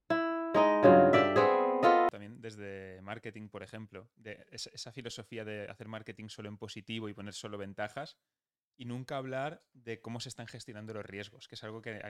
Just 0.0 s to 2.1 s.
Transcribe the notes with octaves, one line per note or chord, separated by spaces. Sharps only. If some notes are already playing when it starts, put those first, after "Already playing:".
E4
G#3 D#4 D#5
G2 C#3 F#3 F4
G4 A4 D5 E5
B3 C4 G#4
B3 F4 A4 D#5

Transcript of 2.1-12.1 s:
También desde marketing, por ejemplo, de es- esa filosofía de hacer marketing solo en positivo y poner solo ventajas y nunca hablar de cómo se están gestionando los riesgos, que es algo que a